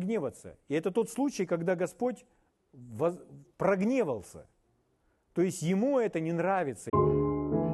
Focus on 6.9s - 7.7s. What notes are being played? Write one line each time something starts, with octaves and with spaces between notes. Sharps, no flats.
D2 D3 G#3 C6
E3 A3